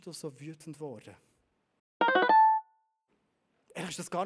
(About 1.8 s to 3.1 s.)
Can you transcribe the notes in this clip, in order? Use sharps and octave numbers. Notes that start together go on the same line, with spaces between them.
A#4
C5
F#4
B4
A5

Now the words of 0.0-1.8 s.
du so wütend geworden?